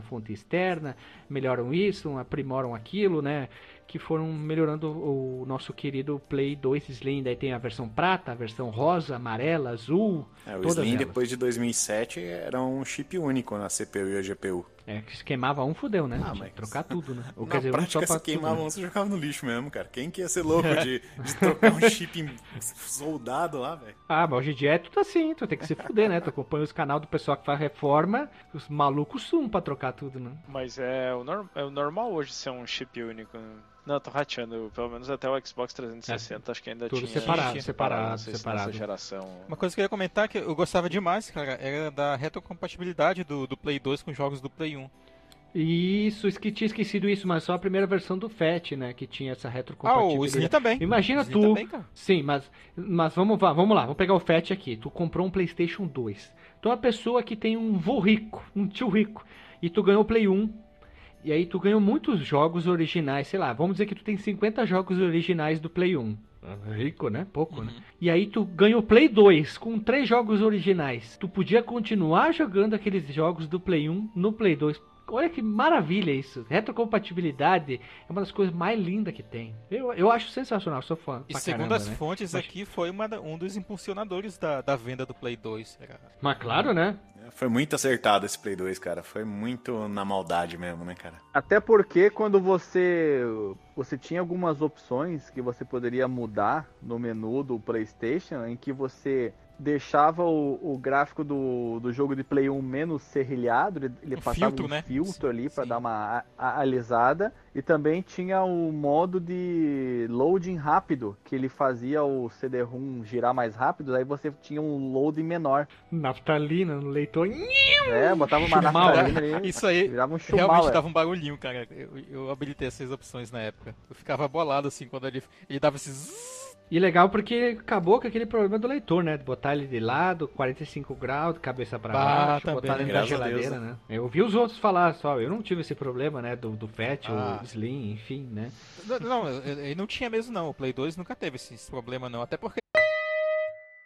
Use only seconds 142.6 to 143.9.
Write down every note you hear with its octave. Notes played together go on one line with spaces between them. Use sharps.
D#5 B6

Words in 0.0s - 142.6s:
fonte externa, melhoram isso, aprimoram aquilo, né? Que foram melhorando o nosso querido Play 2 Slim. Daí tem a versão prata, a versão rosa, amarela, azul. É, o todas Slim elas. depois de 2007 era um chip único na CPU e a GPU. É, que se queimava um, fudeu, né? Ah, mas- que trocar tudo, né? Ou, Na quer dizer, um prática, só pra se queimava tudo, um, você jogava no lixo mesmo, cara. Quem que ia ser louco de, de trocar um chip soldado lá, velho? Ah, mas hoje em dia é tudo assim, tu tem que se fuder, né? Tu acompanha os canal do pessoal que faz reforma, os malucos sumam pra trocar tudo, né? Mas é o, é o normal hoje ser um chip único. né? Não, tô rateando. Pelo menos até o Xbox 360 acho que ainda É, tudo tinha. separado, separado, se separado. Geração. Uma coisa que eu ia comentar que eu gostava demais, cara, era da retrocompatibilidade do, do Play 2 com jogos do Play 1. Isso, esque- tinha esquecido isso, mas só a primeira versão do FAT, né? Que tinha essa Ah, o retrocompatibilidade. Slim também. Imagina O Slim tu. também, cara. Sim, mas, mas vamos, vá- vamos lá, vamos pegar o FAT aqui. Tu comprou um PlayStation 2. Tu é uma pessoa que tem um vô rico, um tio rico, e tu ganhou o Play 1. E aí tu ganhou muitos jogos originais, sei lá, vamos dizer que tu tem 50 jogos originais do Play 1. Ah, Rico, né? Pouco, né? E aí tu ganhou o Play 2 com três jogos originais. Tu podia continuar jogando aqueles jogos do Play 1 no Play 2. Olha que maravilha isso. Retrocompatibilidade é uma das coisas mais lindas que tem. Eu, eu acho sensacional, sou fã. E segundo caramba, as né? fontes Mas- aqui, foi uma da- um dos impulsionadores da, da venda do Play 2. Era- Mas claro, né? Foi muito acertado esse Play 2, cara. Foi muito na maldade mesmo, né, cara? Até porque quando você você tinha algumas opções que você poderia mudar no menu do PlayStation, em que você deixava o, o gráfico do, do jogo de Play 1 menos serrilhado, ele, ele Um passava filtro, um né? filtro ali para dar uma a- a- alisada, e também tinha o modo de loading rápido, que ele fazia o CD-ROM girar mais rápido, aí você tinha um loading menor. Naftalina no leitor. É, botava uma Chumal, naftalina ali, Isso aí virava um realmente chumal. dava um barulhinho, cara. Eu, eu habilitei essas opções na época. Eu ficava bolado assim quando ele, ele dava esses. E legal porque acabou com aquele problema do leitor, né? De botar ele de lado, 45 graus, cabeça pra baixo, também, botar ele na Deus, geladeira, né? Eu vi os outros falar só, eu não tive esse problema, né? Do, do FAT, Ah. o Slim, enfim, né? Não, Não, ele não tinha mesmo não. O Play 2 nunca teve esse, esse problema não. Até porque